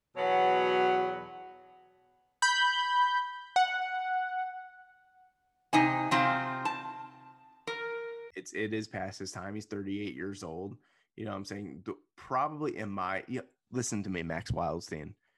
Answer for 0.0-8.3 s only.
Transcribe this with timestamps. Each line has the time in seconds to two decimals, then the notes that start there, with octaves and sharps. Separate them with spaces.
0.16 E2 B2 F#3 B3 C#5 F#5
2.42 B5 G6
3.56 F#5
5.73 C3 D#4 G#5
6.11 C3 C4 D#4 F4
6.65 A5
7.67 A#4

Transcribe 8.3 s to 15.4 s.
it's it is past his time. He's 38 years old. You know what I'm saying? Probably in my yeah, listen to me, Max Wildstein.